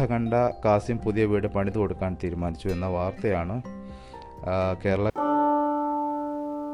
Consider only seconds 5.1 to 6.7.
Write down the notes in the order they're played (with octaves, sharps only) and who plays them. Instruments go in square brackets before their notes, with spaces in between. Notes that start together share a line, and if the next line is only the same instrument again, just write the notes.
[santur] D4 A4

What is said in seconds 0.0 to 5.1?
കണ്ട കാസിം പുതിയ വീട് പണിതു കൊടുക്കാൻ തീരുമാനിച്ചു എന്ന വാർത്തയാണ് കേരള